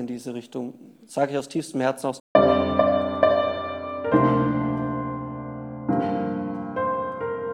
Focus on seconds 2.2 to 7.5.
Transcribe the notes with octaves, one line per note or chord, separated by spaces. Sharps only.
F2 D3 G3 C4 D5
D5
D5
A#4
D2 C3 F3 A#3 D4 C5
G2 D3 F3 A#3
C5
A#4